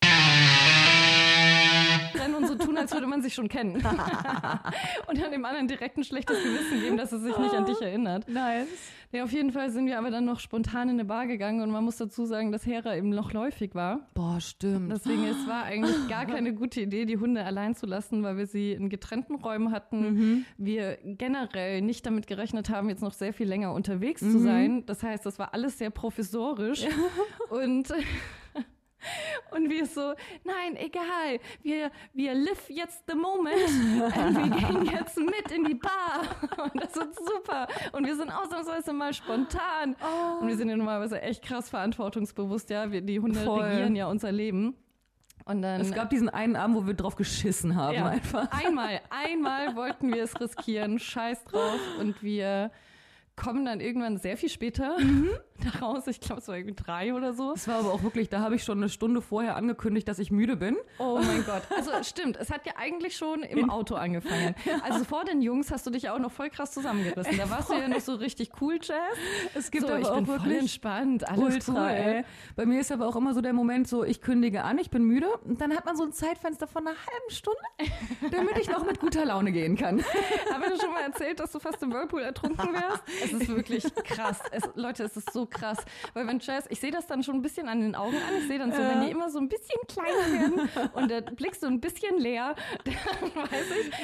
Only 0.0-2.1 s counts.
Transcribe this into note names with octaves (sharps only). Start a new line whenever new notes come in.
F3
E3
D#3
D3
C#3
D#3
E3